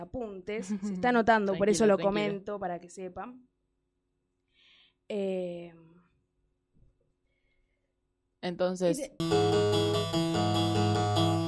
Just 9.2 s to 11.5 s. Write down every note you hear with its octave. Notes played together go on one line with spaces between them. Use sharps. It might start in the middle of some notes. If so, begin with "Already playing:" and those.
Already playing: E3
G#2
G#2
E3
E3
E3
G#2
E3
G#2
G#2
E3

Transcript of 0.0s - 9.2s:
apuntes. Se está anotando, por eso lo tranquilo. comento para que sepan. Eh, Entonces,